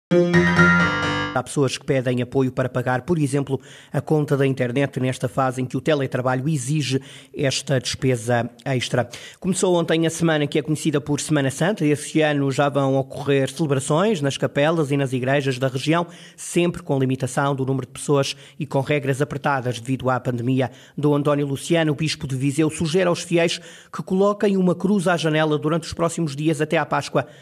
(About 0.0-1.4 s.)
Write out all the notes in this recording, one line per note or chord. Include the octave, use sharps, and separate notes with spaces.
F3
F2 A#6
G6
F2 F6 A#6
G1
G1